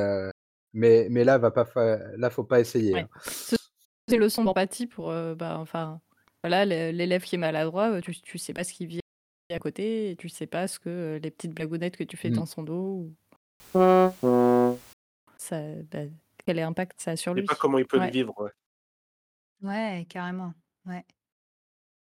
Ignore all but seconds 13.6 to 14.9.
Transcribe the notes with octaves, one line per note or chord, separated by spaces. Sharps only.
F#3
B2